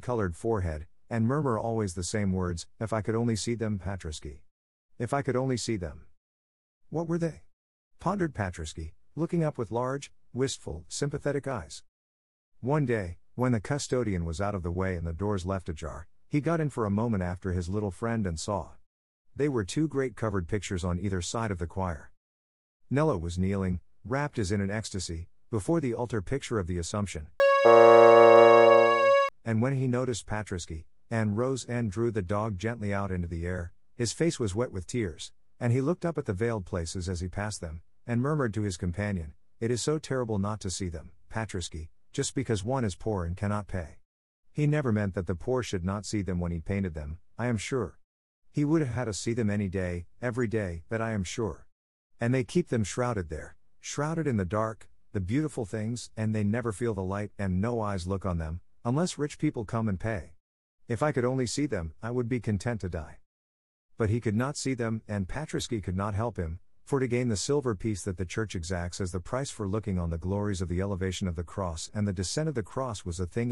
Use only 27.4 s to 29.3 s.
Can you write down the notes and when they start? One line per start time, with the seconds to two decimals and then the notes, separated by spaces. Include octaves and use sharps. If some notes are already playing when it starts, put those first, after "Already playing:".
Already playing: C#5
27.65 A#2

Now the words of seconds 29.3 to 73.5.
and when he noticed Patrasche, and rose and drew the dog gently out into the air, his face was wet with tears, and he looked up at the veiled places as he passed them, and murmured to his companion, It is so terrible not to see them, Patrasche, just because one is poor and cannot pay. He never meant that the poor should not see them when he painted them, I am sure. He would have had us see them any day, every day, that I am sure. And they keep them shrouded there, shrouded in the dark, the beautiful things, and they never feel the light, and no eyes look on them, unless rich people come and pay. If I could only see them, I would be content to die. But he could not see them, and Patrasche could not help him, for to gain the silver piece that the Church exacts as the price for looking on the glories of the elevation of the cross and the descent of the cross was a thing